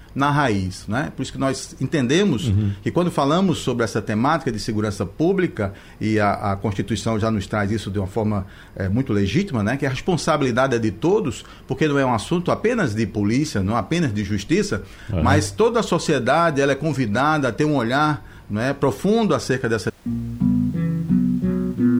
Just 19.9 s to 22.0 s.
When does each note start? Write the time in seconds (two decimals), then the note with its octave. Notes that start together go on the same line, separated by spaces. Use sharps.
20.06 A#1 A#2 A#3
20.40 E2 C#3 G3 B3
20.74 F#2 C#3 E3
21.08 C#2 C#3 F#3 B3
21.42 C#2 B2 F#3
21.78 A#2 G3 B3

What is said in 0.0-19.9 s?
na raiz. Né? Por isso que nós entendemos uhum. que quando falamos sobre essa temática de segurança pública, e a, a Constituição já nos traz isso de uma forma é, muito legítima, né? que a responsabilidade é de todos, porque não é um assunto apenas de polícia, não apenas de justiça, uhum. mas toda a sociedade ela é convidada a ter um olhar né, profundo acerca dessa